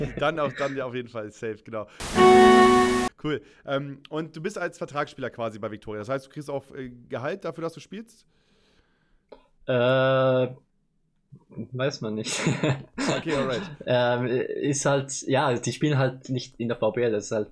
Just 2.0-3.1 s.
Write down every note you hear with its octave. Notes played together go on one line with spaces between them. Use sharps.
A3 B3 F#4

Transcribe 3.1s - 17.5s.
Cool. Ähm, und du bist als Vertragsspieler quasi bei Victoria. Das heißt, du kriegst auch äh, Gehalt dafür, dass du spielst? Äh, weiß man nicht. Okay, alright. ähm, ist halt, ja, die spielen halt nicht in der VBL, das ist halt ein